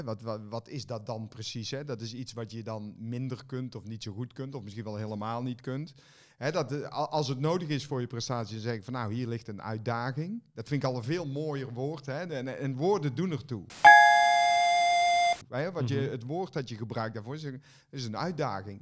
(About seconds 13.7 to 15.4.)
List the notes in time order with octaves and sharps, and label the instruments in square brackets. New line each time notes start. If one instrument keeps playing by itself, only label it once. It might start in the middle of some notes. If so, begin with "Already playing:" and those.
[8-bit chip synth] F5 [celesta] G#5 G#6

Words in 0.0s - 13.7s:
Wat, wat, wat is dat dan precies? Hè? Dat is iets wat je dan minder kunt of niet zo goed kunt, of misschien wel helemaal niet kunt. Hè, dat, eh, als het nodig is voor je prestatie, dan zeg ik van nou, hier ligt een uitdaging. Dat vind ik al een veel mooier woord. Hè? En, en woorden doen ertoe.